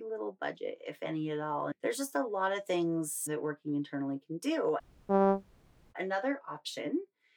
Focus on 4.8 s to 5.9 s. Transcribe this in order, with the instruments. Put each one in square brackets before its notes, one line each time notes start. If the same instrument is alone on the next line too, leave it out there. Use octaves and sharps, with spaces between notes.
[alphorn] G3